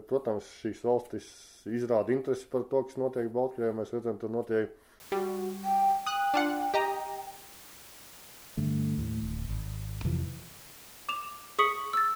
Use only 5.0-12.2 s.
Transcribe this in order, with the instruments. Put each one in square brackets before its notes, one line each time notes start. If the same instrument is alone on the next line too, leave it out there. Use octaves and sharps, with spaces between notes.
[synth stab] G3 [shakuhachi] F#4
[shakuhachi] G5
[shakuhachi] G5 [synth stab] D#6 F#6
[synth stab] D4 F4 F#5
G4 D#5 A#5
[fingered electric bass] G2 D3 A3
D#2 A2
D1
G#1
F2 C3 E3 F3
[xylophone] D6 E7 F7
G#4 C#6 D#6 B6 C#7 F#7
E6 A6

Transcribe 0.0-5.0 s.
Protams, šīs valstis izrāda interesi par to, kas notiek Baltkrievijā. Mēs redzam, tur notiek